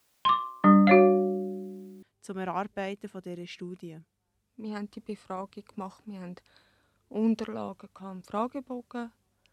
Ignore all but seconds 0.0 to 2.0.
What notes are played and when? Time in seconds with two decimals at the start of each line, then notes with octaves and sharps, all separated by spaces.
0.25 C6 D6
0.64 G3 D4
0.87 F#4 C#5 F5